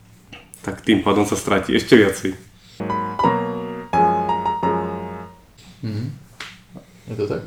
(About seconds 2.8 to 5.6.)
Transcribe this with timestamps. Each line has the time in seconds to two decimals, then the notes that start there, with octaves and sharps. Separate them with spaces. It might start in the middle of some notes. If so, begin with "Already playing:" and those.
Already playing: G#2 F#3 A#3
2.90 B5
3.19 B5
3.23 B2 F#3 A#3 A#5
3.93 F#2 F3 G#3 G#5
4.29 A#5
4.46 A#5
4.63 F#2 F3 G#3 A#5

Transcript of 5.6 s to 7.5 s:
Mm. Je to tak?